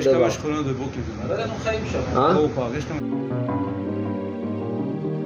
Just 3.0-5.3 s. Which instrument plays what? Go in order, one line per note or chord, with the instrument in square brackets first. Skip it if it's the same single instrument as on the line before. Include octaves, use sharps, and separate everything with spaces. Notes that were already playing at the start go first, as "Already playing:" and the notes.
Already playing: [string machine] A#2 A#3 C#4 G4 B4
[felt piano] C#3
B2
G2
[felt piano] G2 [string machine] G3 A#3 D#4 G4 C#5
[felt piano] G#2
G2
G#2
A#2
C#3
D#3
D#3